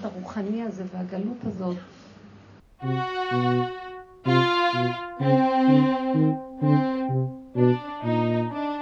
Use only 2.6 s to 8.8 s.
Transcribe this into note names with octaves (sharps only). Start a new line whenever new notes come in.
C3 F#4
B2
C3 F4
B2
C#3 C4
D3
D#3
D3 C4
C3
B2 D4
A#2 D#4
D4